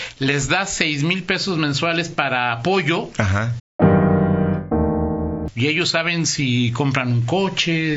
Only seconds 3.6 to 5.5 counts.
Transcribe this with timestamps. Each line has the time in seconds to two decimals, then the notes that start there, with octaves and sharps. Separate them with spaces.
3.79 G1 F#2 D#3 G3 D#4
4.71 E1 D#2 D#3 A3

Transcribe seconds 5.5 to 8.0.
y ellos saben si compran un coche.